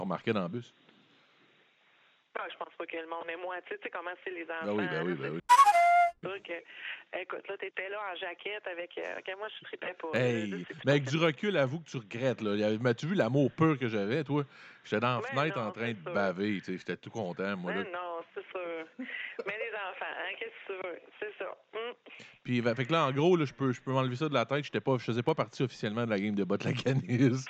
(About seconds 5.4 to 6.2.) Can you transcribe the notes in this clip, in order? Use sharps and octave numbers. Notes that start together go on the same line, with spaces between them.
B5
C#6
G#5
F5